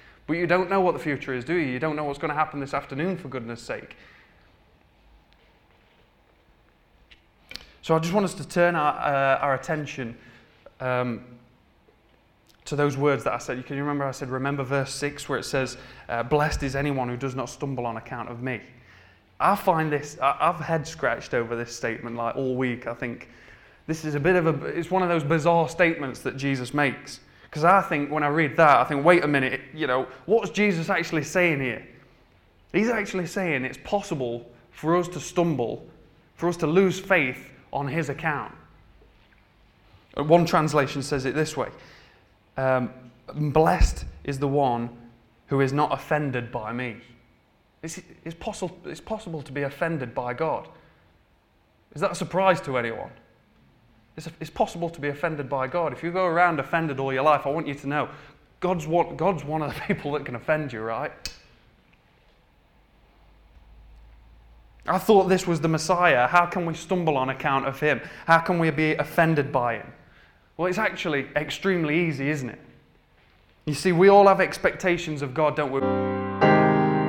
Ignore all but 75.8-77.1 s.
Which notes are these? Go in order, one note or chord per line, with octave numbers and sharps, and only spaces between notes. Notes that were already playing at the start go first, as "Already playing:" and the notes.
Already playing: G2 G3 C4 G4
C3 D#3 G#3 C4 G4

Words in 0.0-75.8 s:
But you don't know what the future is, do you? You don't know what's going to happen this afternoon, for goodness sake. So I just want us to turn our, uh, our attention um, to those words that I said. Can you remember I said, remember verse 6 where it says, uh, Blessed is anyone who does not stumble on account of me. I find this, I've head scratched over this statement like all week. I think this is a bit of a, it's one of those bizarre statements that Jesus makes. Because I think when I read that, I think, wait a minute, you know, what's Jesus actually saying here? He's actually saying it's possible for us to stumble, for us to lose faith on his account. Uh, one translation says it this way um, Blessed is the one who is not offended by me. It's, it's, possible, it's possible to be offended by God. Is that a surprise to anyone? It's, it's possible to be offended by God. If you go around offended all your life, I want you to know God's one, God's one of the people that can offend you, right? I thought this was the Messiah. How can we stumble on account of him? How can we be offended by him? Well, it's actually extremely easy, isn't it? You see, we all have expectations of God, don't we?